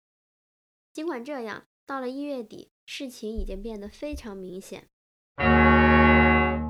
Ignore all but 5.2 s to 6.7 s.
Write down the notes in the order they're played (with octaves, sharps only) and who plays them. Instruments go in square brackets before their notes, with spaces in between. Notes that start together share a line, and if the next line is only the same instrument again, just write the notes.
[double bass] D#2 [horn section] C#3 F#3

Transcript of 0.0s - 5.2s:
尽管这样，到了一月底，事情已经变得非常明显，